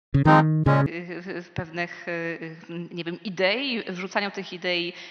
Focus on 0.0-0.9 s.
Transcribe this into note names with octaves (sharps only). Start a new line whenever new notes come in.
C#3
D#3 F3 G#3 C4 D#4
A#2 C#3 G#3 C#4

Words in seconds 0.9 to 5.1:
pewnych e, nie wiem, idei, wrzucaniu tych idei